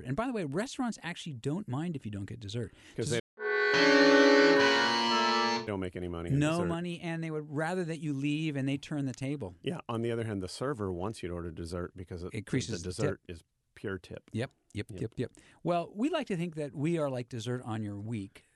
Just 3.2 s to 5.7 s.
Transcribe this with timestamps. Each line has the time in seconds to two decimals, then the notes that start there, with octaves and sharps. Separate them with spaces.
3.40 A3 F#4 G#4 B4
3.74 E3 C#4 D4
4.60 A#2 B5
5.10 A3 D5 E5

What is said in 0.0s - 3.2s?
And by the way, restaurants actually don't mind if you don't get dessert Because they